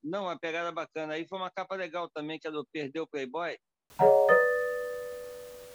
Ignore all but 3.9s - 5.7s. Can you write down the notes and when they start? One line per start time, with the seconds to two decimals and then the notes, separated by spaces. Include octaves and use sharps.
3.99 G#4 C#5 D#5 F#5 A#5
4.29 B4 D5 D#6 A6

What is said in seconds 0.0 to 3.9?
Não, uma pegada bacana. Aí foi uma capa legal também, que é do Perdeu Playboy